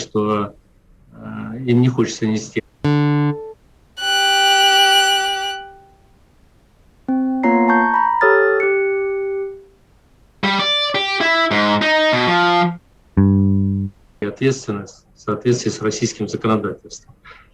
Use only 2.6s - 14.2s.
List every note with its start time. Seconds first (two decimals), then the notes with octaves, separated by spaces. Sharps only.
2.85 D3
4.01 G4 F#6
7.08 C4
7.43 A#3 B3 F4 C#5 A#5 C7
7.68 A5 A#5 C#6 G6
7.94 A#5 B5
8.21 G4 A4 C#5 D#6 F6 A6
8.60 G4 F#6 C#7
10.44 G3
10.59 D5
10.95 G4
11.21 E4
11.51 G#2
11.82 D#4
12.13 B2
12.27 F3
13.17 G2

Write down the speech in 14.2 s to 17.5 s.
ответственность в соответствии с российским законодательством.